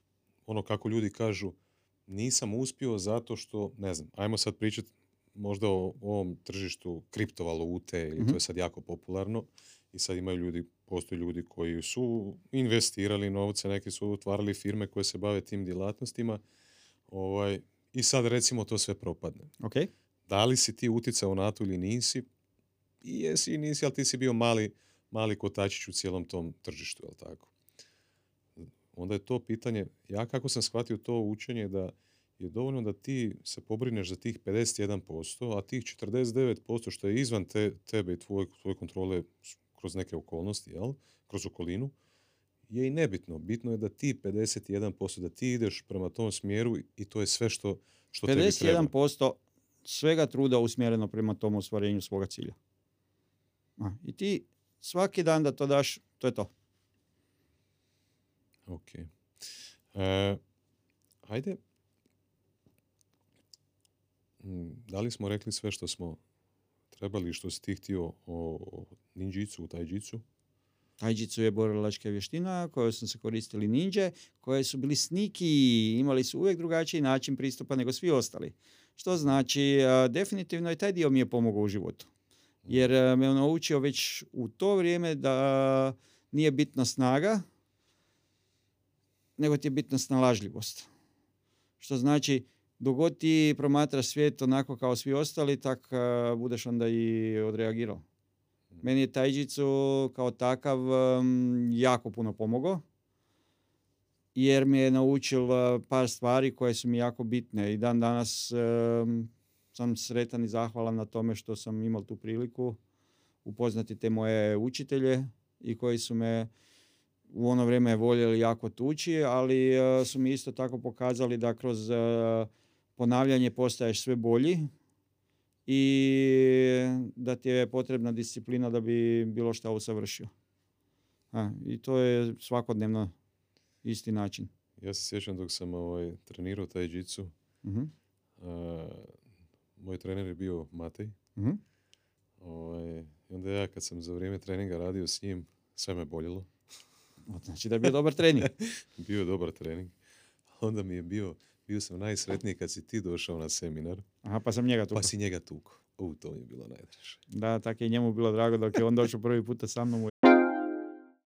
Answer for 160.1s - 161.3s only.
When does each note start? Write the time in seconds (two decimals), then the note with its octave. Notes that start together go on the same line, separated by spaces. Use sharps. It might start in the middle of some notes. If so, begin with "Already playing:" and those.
160.23 C4 D#4 F4 G#4 F5 G5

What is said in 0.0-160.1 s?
ono kako ljudi kažu nisam uspio zato što, ne znam, ajmo sad pričati možda o ovom tržištu kriptovalute ili to je sad jako popularno i sad imaju ljudi, postoje ljudi koji su investirali novce, neki su otvarali firme koje se bave tim djelatnostima ovaj, i sad recimo to sve propadne. Ok? Da li si ti uticao na to ili nisi? I jesi i nisi, ali ti si bio mali, mali kotačić u cijelom tom tržištu, jel tako? Onda je to pitanje, ja kako sam shvatio to učenje da je dovoljno da ti se pobrineš za tih 51%, a tih 49% što je izvan te, tebe i tvoje, tvoje kontrole kroz neke okolnosti, jel? kroz okolinu, je i nebitno. Bitno je da ti 51%, da ti ideš prema tom smjeru i to je sve što, što tebi treba. 51% svega truda usmjereno prema tom ostvarenju svoga cilja. A, I ti svaki dan da to daš, to je to. Ok. E, ajde. Mm, Da li smo rekli sve što smo trebali, što si ti htio o, o ninjitsu, taijitsu? Taijitsu je borilačka vještina koju su se koristili ninđe, koje su bili sniki, imali su uvijek drugačiji način pristupa nego svi ostali. Što znači, a, definitivno i taj dio mi je pomogao u životu. Jer a, me naučio već u to vrijeme da nije bitna snaga, nego ti je bitna snalažljivost. Što znači, dogod ti promatraš svijet onako kao svi ostali, tak a, budeš onda i odreagirao. Meni je taijitsu kao takav um, jako puno pomogao jer mi je naučil uh, par stvari koje su mi jako bitne i dan danas um, sam sretan i zahvalan na tome što sam imao tu priliku upoznati te moje učitelje i koji su me u ono vrijeme voljeli jako tući, ali uh, su mi isto tako pokazali da kroz uh, ponavljanje postaješ sve bolji i da ti je potrebna disciplina da bi bilo šta usavršio. A, I to je svakodnevno isti način. Ja se sjećam dok sam ovaj, trenirao taijitsu, Mhm, a, moj trener je bio Matej. mhm. Ovaj, I onda ja kad sam za vrijeme treninga radio s njim, sve me boljelo. Znači da je bio dobar trening. Bio je dobar trening. Onda mi je bio, bio sam najsretniji kad si ti došao na seminar, Aha, pa sam njega tu. pa si njega tuko. U, to mi je bilo najdraže. Da, tako je njemu bilo drago dok je on došao prvi puta sa mnom u